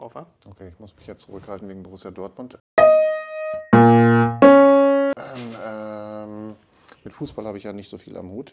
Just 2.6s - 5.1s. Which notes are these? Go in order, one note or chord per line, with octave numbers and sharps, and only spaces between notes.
D#5
A#2
C#4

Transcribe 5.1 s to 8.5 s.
Ähm, ähm, mit Fußball habe ich ja nicht so viel am Hut.